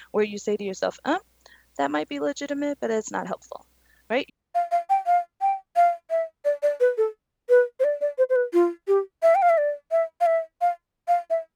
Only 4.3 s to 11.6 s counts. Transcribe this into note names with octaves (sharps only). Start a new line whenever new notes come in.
F5
F5
G5
F5
G5
F5
E5
D5
D5
B4
A4
B4
C5
D5
D5
C5
C5
B4
F4
G4
E5
G5
F5
E5
D5
E5
F5
E5
F5
F5
E5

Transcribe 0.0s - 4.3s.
where you say to yourself, uh, that might be legitimate, but it's not helpful. Right?